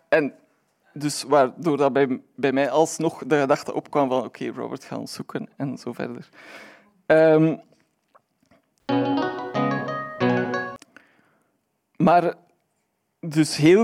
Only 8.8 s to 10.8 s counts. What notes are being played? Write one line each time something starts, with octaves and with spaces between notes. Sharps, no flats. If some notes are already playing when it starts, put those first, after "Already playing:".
B2 B3 C#4
C#4
D#4
F#4
B4
C#3 G#3 B3 D#5
C#5
D#5
B2 F#3 B3 C#5
G#5
F#5
C#5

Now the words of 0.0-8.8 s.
En dus waardoor dat bij, bij mij alsnog de gedachte opkwam van oké, Robert, gaan zoeken en zo verder. Um,